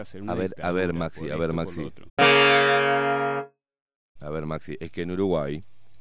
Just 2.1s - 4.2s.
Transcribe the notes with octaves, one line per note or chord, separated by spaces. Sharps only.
C#3 A#3